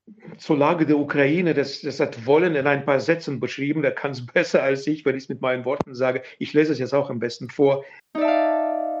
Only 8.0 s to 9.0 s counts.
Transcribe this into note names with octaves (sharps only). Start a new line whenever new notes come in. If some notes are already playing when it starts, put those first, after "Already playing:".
D#4 D5 E5 F5 A5